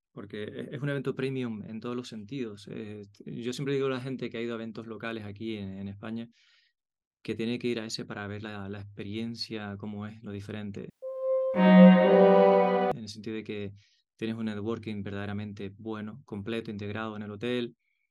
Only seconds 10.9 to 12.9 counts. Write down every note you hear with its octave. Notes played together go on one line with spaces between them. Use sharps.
C5
F#3 D#4
G3 B3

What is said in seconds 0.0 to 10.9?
porque es un evento premium en todos los sentidos. Yo siempre digo a la gente que ha ido a eventos locales aquí en, España que tiene que ir a ese para ver la, la, experiencia, cómo es lo diferente,